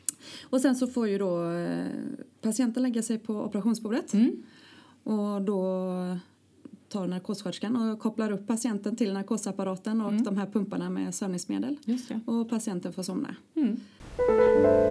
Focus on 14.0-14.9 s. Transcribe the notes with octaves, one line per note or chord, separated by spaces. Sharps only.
B4
A3 A4
B4
A4
G2
C5 E5